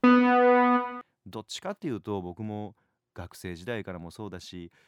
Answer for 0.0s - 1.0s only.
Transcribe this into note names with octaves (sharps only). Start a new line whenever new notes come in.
B3